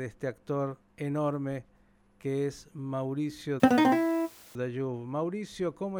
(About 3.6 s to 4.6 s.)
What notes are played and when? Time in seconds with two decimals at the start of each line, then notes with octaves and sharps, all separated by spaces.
3.63 C4
3.71 B3
3.78 D#4
3.85 C4
3.92 E4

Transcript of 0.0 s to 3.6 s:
de este actor enorme que es Mauricio